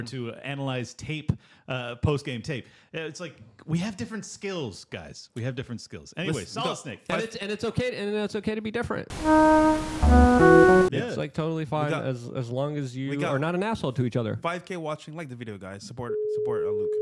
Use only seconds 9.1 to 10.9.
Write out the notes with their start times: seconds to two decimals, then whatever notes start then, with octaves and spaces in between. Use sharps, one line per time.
9.21 D#4
10.03 D2 B3
10.39 E3 F#4
10.68 F#3